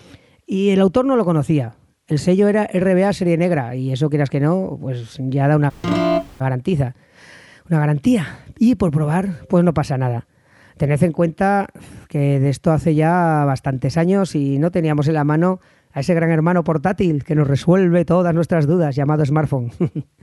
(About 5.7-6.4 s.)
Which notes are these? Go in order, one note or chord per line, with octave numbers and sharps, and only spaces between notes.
F3 D4 E4 F4